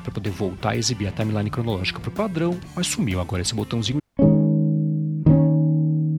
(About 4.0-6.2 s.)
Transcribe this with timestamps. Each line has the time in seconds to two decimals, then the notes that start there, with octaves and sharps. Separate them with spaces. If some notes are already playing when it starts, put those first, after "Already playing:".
4.19 D#3 G#3 C#4
5.26 D#3 A#3 C#4